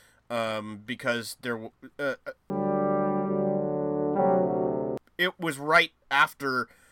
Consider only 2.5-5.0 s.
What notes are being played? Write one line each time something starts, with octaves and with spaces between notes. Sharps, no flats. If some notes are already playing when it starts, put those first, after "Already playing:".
Already playing: D2 D3 F#3 G3
D2 D3 F#3
D2 C3 F#3 G3
F#3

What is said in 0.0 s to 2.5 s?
um, because there uh, uh,